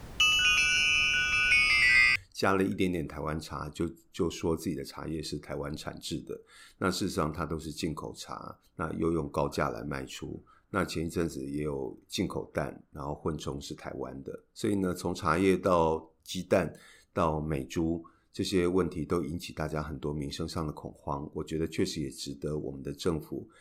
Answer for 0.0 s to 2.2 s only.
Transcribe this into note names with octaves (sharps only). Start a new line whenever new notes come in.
D#6 E7 F#7
E7 F#7
F#6
D#7 F7
D#6 D7 E7
F#6
D#6
F#6
D#6 D7 E7
F#6 C#7 D#7
D6 C7 D7
B6 C#7
G6
C7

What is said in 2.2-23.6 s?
加了一点点台湾茶，就就说自己的茶叶是台湾产制的。那事实上它都是进口茶，那又用高价来卖出。那前一阵子也有进口蛋，然后混充是台湾的，所以呢，从茶叶到鸡蛋到美猪，这些问题都引起大家很多民生上的恐慌，我觉得确实也值得我们的政府